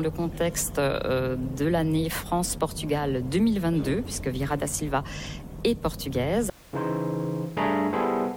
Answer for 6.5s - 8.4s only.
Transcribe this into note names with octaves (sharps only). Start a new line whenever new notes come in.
C#3 E3 D#4 C5
G2 A3 D4 G#4 A#5 B5
G3 B3 E4 G#4 A4 C5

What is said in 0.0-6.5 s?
le contexte euh, de la France-Portugal 2022, puisque Vira da Silva est portugaise